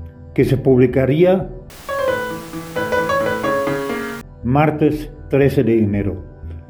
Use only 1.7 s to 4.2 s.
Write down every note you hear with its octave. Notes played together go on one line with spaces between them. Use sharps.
C#5
C5
A2 B4
E3
E3
A2 B4
B4
E3
C#5
A2
B4
C#3 C#5
C#3
A#3